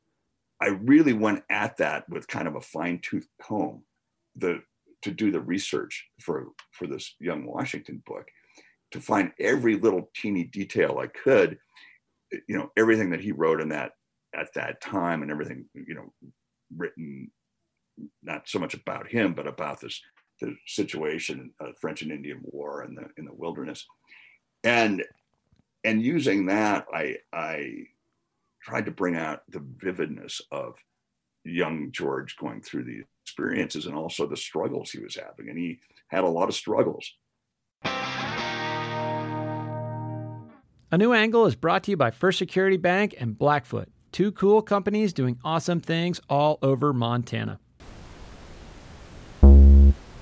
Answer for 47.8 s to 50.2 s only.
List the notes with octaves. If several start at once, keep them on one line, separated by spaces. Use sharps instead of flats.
C#2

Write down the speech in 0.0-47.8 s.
I really went at that with kind of a fine tooth comb, the to do the research for for this young Washington book to find every little teeny detail I could, you know, everything that he wrote in that at that time and everything, you know, written not so much about him, but about this the situation, uh, French and Indian War in the in the wilderness, and and using that, I I tried to bring out the vividness of young George going through the experiences and also the struggles he was having, and he had a lot of struggles. A new angle is brought to you by First Security Bank and Blackfoot, two cool companies doing awesome things all over Montana.